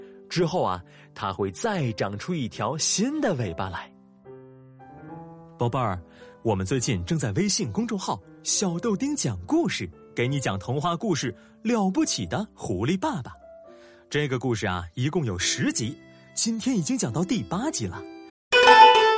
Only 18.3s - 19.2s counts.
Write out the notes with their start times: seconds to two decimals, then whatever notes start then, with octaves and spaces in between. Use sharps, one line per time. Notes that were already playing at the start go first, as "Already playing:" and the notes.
18.52 B4
18.63 B4
18.67 A4
18.81 B4
18.95 A4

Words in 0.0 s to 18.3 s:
之后啊，它会再长出一条新的尾巴来。宝贝儿，我们最近正在微信公众号“小豆丁讲故事”给你讲童话故事《了不起的狐狸爸爸》。这个故事啊，一共有十集，今天已经讲到第八集了。